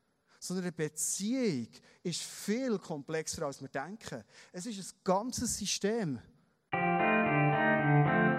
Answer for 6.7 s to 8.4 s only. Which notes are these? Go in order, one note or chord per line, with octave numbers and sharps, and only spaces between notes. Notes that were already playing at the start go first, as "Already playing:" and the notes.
F3 G4
A3 D#4 F4
D3 G4
A3 D#4
D3
F3 A3 C4